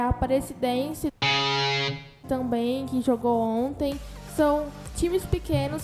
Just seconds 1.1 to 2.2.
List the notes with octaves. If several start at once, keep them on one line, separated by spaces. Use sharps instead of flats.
C#3